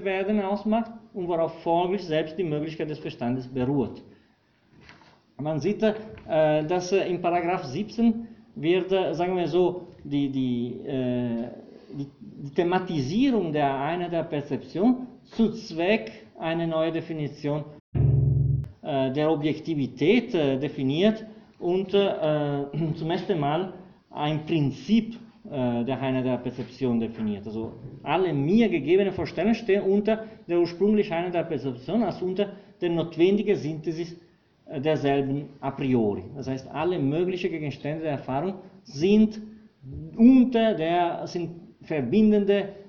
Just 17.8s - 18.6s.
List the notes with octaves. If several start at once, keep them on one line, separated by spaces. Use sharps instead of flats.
D2 A#2 C#3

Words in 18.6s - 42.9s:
der Objektivität definiert und zum ersten Mal ein Prinzip äh, der Einheit der Perzeption definiert. Also alle mir gegebenen Vorstellungen stehen unter der ursprünglichen Einheit der Perzeption als unter der notwendigen Synthesis äh, derselben a priori. Das heißt, alle möglichen Gegenstände der Erfahrung sind unter der sind verbindende